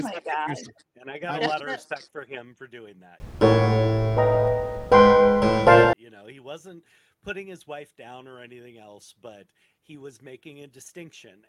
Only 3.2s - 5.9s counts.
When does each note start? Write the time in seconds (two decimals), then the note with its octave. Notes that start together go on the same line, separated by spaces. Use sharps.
3.41 A2 E4 G4 A#4 C#5 F#5
4.17 B4 D#5 G5 A#5
4.92 G#2 B4 D#5 G5 C6
5.42 A2
5.67 A#2 C5 F5 A5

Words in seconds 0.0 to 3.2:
Oh my So- God. And I got a lot of respect for him for doing that.